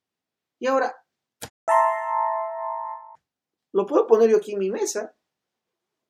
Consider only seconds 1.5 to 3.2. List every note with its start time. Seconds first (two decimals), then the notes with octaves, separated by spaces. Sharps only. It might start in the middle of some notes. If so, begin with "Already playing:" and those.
1.68 E5 A5 A#5 C6